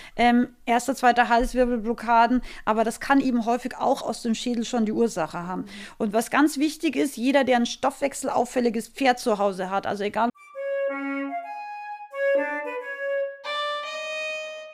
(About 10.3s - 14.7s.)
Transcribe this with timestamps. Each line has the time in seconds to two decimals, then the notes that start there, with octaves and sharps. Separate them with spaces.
10.35 D6
10.54 C#5
10.87 C#4
11.30 F5
11.43 G#5
12.10 C#5
12.35 D4
12.63 B4
12.81 C#5
13.44 D5
13.85 D#5